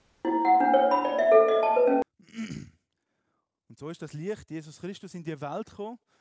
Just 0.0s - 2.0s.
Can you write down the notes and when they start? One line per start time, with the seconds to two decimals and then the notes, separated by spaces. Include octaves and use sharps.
0.25 E4
0.45 F#5
0.60 D4
0.74 C#5
0.91 B5
1.05 D5
1.19 E5
1.32 A4
1.48 D#5
1.63 A5
1.76 B4
1.87 C#4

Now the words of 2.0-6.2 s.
Und so ist das Licht Jesus Christus in die Welt gekommen,